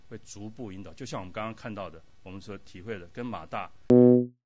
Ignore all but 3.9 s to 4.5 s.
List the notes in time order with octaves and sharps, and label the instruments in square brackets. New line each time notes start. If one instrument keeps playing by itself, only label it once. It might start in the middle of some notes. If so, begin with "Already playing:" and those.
Already playing: [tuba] B2